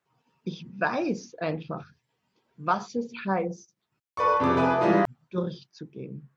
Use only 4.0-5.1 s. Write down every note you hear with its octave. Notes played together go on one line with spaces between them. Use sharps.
A4 B4 D5 C#6
F2 C3 G#4 D6
A4 B4 E5 G#5 D#6
E3 G3 G#3 D#4 F4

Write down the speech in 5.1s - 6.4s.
durchzugehen.